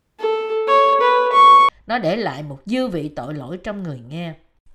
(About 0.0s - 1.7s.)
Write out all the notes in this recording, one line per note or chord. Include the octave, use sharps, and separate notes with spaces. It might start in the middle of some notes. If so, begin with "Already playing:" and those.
A4
C#5
B4
C#6